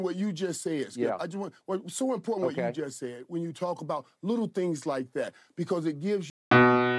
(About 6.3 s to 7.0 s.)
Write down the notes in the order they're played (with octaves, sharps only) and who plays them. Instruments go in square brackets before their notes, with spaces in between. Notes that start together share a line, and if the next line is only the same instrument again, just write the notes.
[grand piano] B2